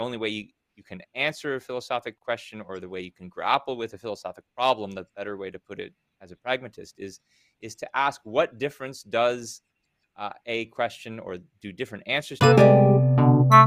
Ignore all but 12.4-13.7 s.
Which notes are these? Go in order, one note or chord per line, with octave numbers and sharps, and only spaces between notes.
C3 A#3 A4 B4 D5 D#7
G3 G#3 B3 G4 D5 G#5
B2 D3
A3 B6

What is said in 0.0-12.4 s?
only way you, you can answer a philosophic question or the way you can grapple with a philosophic problem, the better way to put it as a pragmatist is is to ask what difference does uh, a question or do different answers